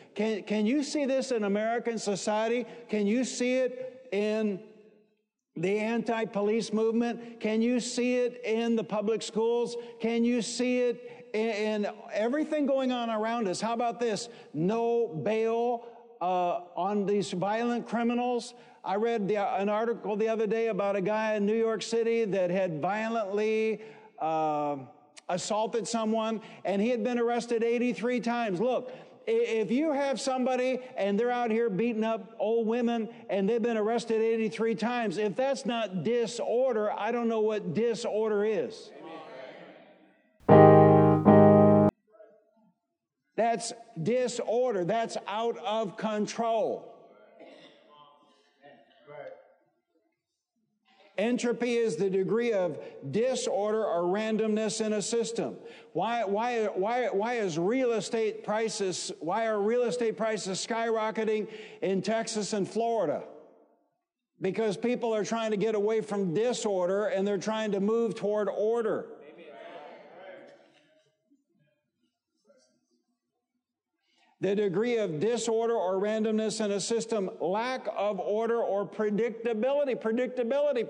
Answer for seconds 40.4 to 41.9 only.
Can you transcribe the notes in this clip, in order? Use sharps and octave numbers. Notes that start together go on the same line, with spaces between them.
G#2 D#3 G#3 D#4 G4
G#2 D#3 G#3 D#4 G4